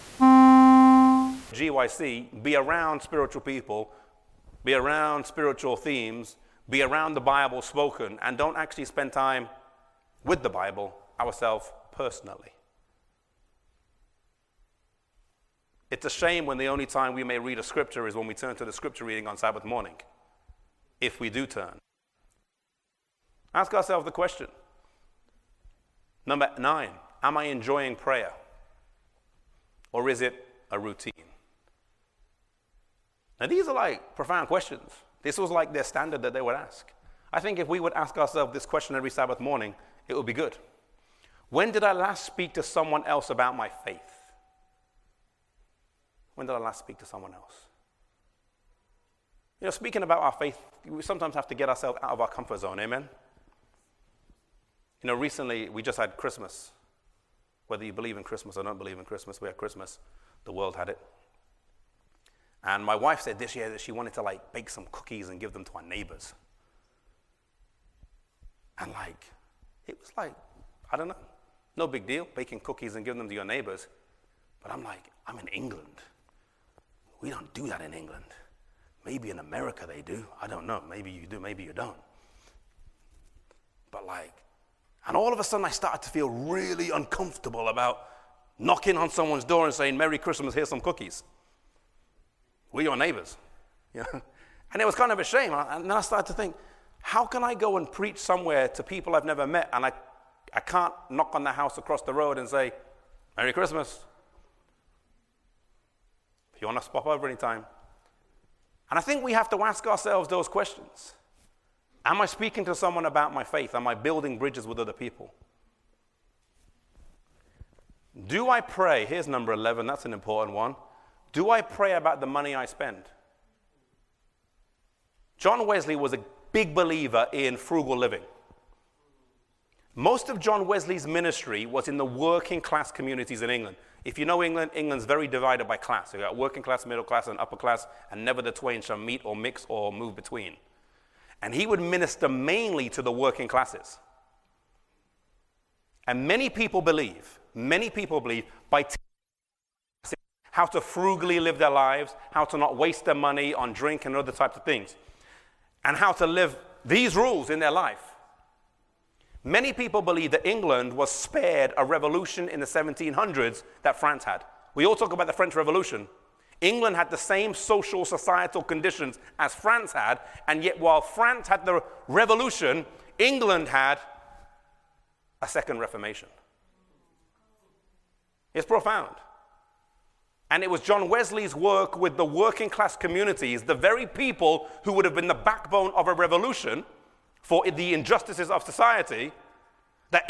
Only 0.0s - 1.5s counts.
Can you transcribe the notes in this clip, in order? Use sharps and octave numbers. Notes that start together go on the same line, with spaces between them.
C4